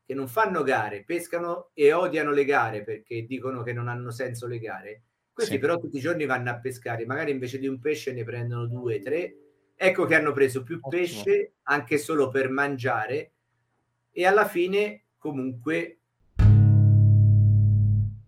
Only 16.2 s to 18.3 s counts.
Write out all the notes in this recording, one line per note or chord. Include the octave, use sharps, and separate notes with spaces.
F#1 G#2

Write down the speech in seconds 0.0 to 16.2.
che non fanno gare, pescano e odiano le gare perché dicono che non hanno senso le gare, questi sì. però tutti i giorni vanno a pescare, magari invece di un pesce ne prendono due, tre, ecco che hanno preso più Ottimo. pesce anche solo per mangiare e alla fine comunque